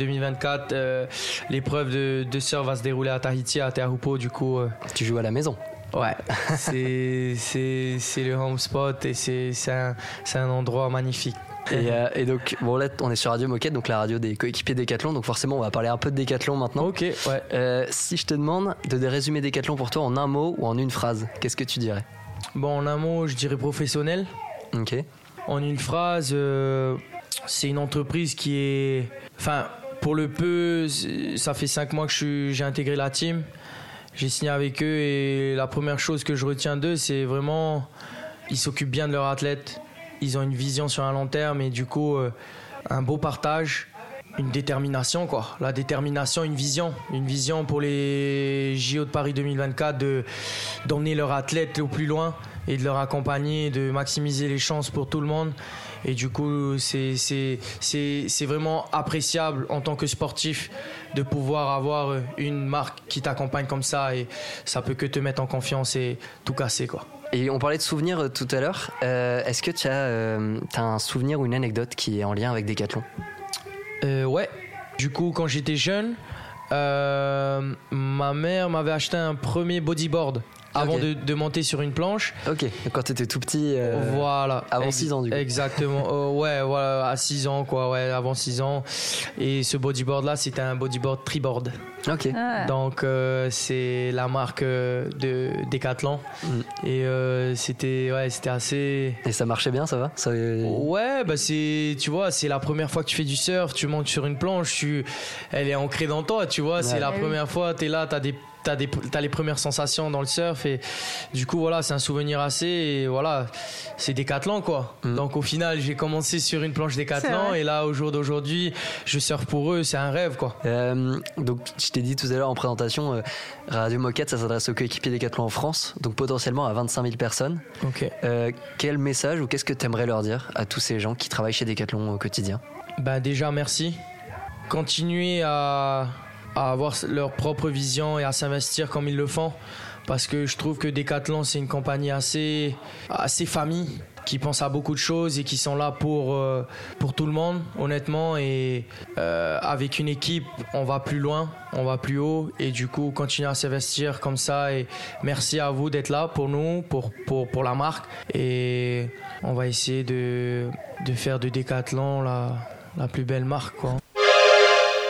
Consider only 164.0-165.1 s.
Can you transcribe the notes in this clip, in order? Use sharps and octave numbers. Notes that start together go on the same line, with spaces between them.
G#4 C5 D5 D#5 F5 G#5